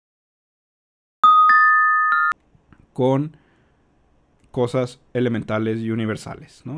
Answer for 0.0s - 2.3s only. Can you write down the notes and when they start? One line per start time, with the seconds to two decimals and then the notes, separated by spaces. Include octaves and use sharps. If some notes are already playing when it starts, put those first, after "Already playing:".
1.24 D#6
1.49 A6
2.12 F6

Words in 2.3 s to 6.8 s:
con cosas elementales y universales, ¿no?